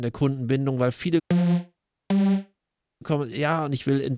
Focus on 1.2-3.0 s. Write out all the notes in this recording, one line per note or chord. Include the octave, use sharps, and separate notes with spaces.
F3
G3